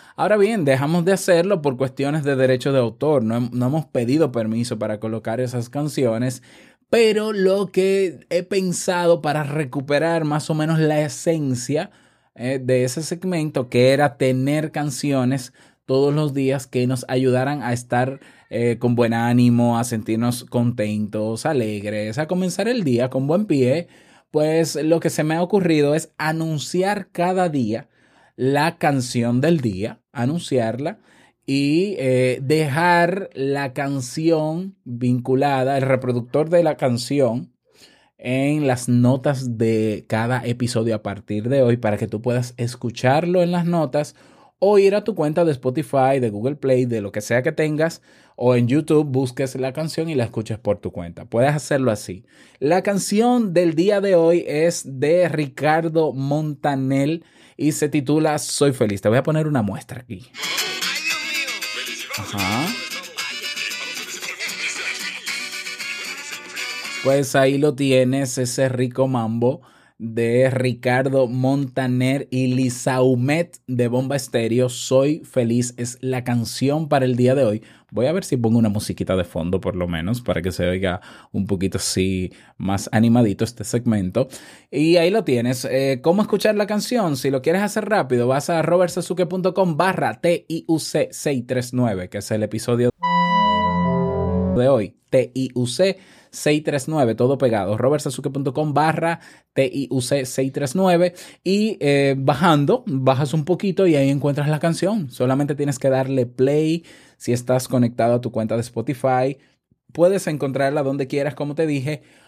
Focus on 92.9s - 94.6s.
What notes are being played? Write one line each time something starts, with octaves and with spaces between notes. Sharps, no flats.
F3 B5
G#3
F2
F3
C3
F2
F#3